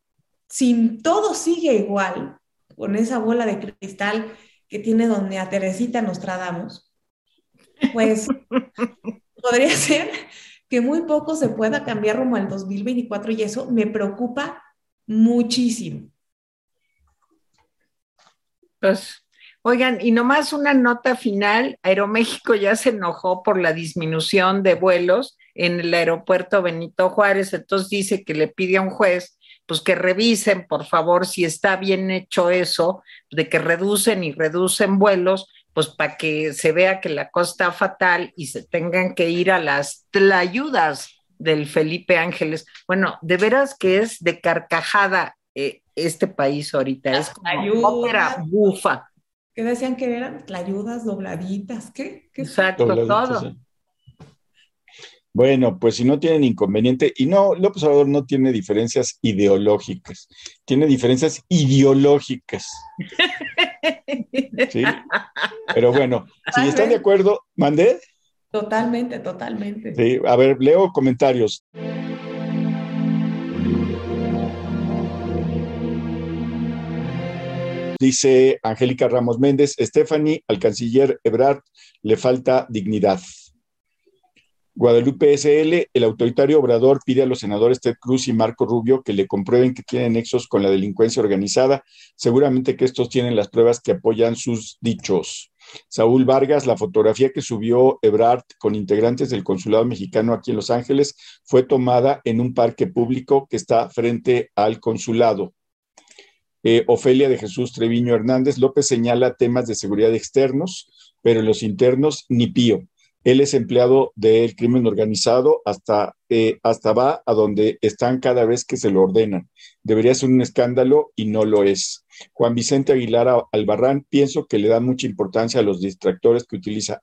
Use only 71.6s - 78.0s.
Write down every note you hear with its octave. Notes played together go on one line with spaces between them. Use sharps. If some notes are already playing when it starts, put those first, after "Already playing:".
E3 A3 C4
F2 E3 G3 A#3 F4
E2 E3 A#3
C3 F3 C4 F4